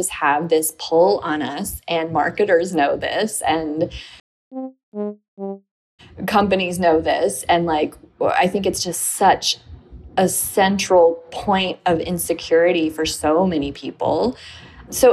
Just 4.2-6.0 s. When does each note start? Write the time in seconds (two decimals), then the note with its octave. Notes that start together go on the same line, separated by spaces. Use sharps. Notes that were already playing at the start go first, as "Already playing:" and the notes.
4.53 C4
4.95 G#3
5.39 G3